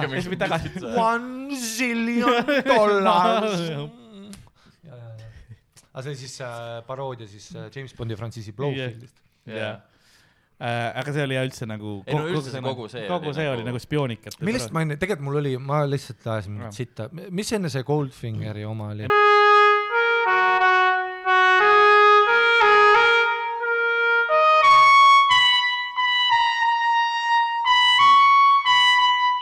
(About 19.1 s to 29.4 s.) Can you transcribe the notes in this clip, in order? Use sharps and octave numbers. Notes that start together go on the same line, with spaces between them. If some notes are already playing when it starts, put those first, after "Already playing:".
Already playing: G#4
A#4
F#4
F#4
F#4
G#4
A#4
G#4
A#4
A#4
D#5
C#6
B5
B5
A#5
A#5
B5
C#6
B5
B5